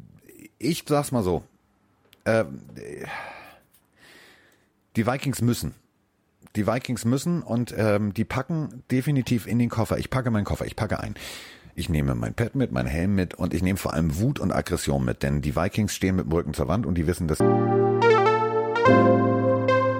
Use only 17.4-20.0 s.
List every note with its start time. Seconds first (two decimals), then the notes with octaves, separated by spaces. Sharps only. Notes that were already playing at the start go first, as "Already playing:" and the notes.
Already playing: A#2 G3 D4 G4
18.02 A#4
18.10 A4
18.18 G4
18.26 A4
18.75 A#4
18.85 A2 G3 C4 F4 C5
19.68 C5